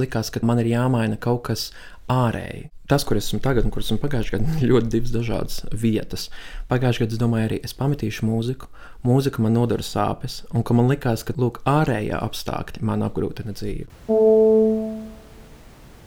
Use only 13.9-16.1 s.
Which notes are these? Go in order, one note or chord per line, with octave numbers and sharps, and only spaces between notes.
A3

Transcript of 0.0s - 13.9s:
Likās, ka man ir jāmaina kaut kas ārēji. Tas, kur esmu tagad un kur esmu pagājušajā gadā, ļoti divas dažādas vietas. Pagājušajā gadā es domāju, arī es pametīšu mūziku. Mūzika man nodara sāpes, un ka man likās, ka lūk, ārējā apstākļi man apgrūtina dzīvi.